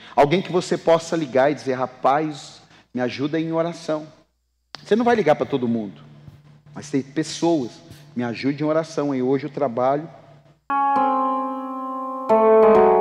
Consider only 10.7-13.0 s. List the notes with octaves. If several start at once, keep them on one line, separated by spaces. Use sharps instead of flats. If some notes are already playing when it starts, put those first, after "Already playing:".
Already playing: C#4
C4
A3
G#3
F#3